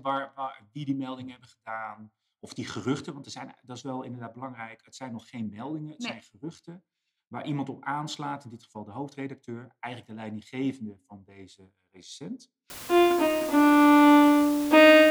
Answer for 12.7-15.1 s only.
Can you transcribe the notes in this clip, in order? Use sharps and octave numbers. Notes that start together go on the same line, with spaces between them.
F4
D#4
D4
D#4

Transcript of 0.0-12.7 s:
Waar, waar, wie die meldingen hebben gedaan, of die geruchten. Want er zijn, dat is wel inderdaad belangrijk. Het zijn nog geen meldingen, het nee. zijn geruchten. Waar iemand op aanslaat, in dit geval de hoofdredacteur, eigenlijk de leidinggevende van deze recensent.